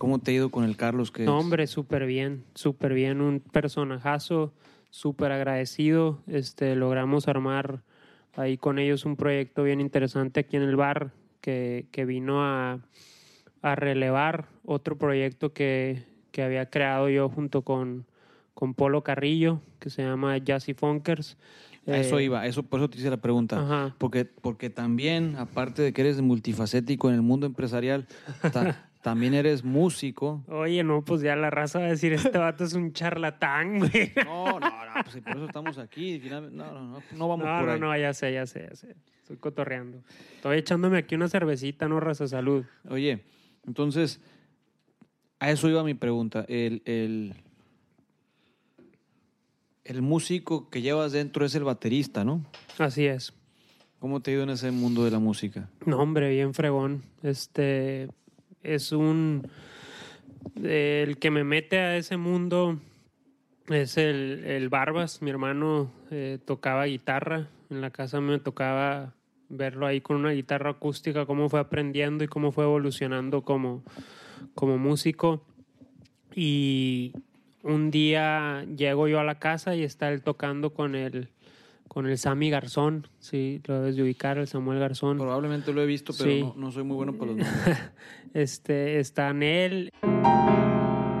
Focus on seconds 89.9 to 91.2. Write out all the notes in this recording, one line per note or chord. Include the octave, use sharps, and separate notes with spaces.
C3 F3 G#3
D2 G5 A#5
C3 F3 G#3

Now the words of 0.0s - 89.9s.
¿Cómo te ha ido con el Carlos? Que No, es- hombre, súper bien, súper bien. Un personajazo, súper agradecido. Este, logramos armar ahí con ellos un proyecto bien interesante aquí en el bar que, que vino a, a relevar otro proyecto que, que había creado yo junto con, con Polo Carrillo, que se llama Jazzy Funkers. A eso Eh, iba, eso, por eso te hice la pregunta. Ajá. Porque, porque también, aparte de que eres multifacético en el mundo empresarial, ta- también eres músico. Oye, no, pues ya la raza va a decir, este vato es un charlatán, güey. No, no, no, pues por eso estamos aquí. No, no, no, no vamos No, por no, ahí. no, ya sé, ya sé, ya sé. Estoy cotorreando. Estoy echándome aquí una cervecita, no raza salud. Oye, entonces, a eso iba mi pregunta. El, el, el músico que llevas dentro es el baterista, ¿no? Así es. ¿Cómo te ha ido en ese mundo de la música? No, hombre, bien fregón. Este es un. El que me mete a ese mundo es el, el Barbas. Mi hermano eh, tocaba guitarra. En la casa me tocaba verlo ahí con una guitarra acústica, cómo fue aprendiendo y cómo fue evolucionando como, como músico. Y un día llego yo a la casa y está él tocando con el, con el Sammy Garzón, sí, lo debes de ubicar, el Samuel Garzón. Probablemente lo he visto, pero Sí. no, no soy muy bueno para los nombres. este, están él,